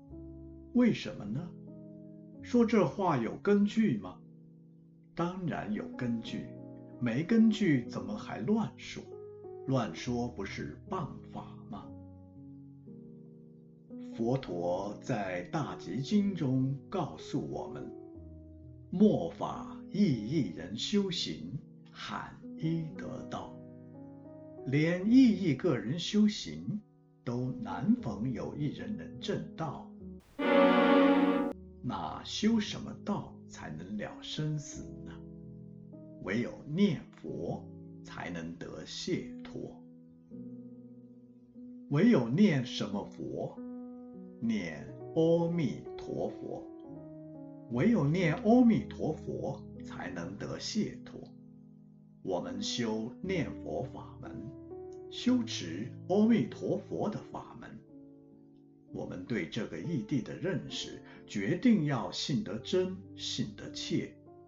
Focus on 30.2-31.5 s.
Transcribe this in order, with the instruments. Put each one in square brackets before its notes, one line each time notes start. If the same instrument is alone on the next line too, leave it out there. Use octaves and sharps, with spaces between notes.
[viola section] F#3 A#3 B3 C#4 D4